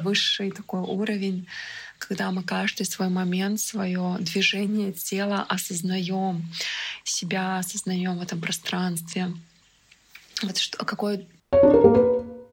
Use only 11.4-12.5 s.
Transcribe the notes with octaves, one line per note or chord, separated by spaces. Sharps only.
C#5
D4
A#4
A#3
B4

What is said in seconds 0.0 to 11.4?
высший такой уровень, когда мы каждый свой момент, свое движение тела осознаем, себя осознаем в этом пространстве. Вот что, какое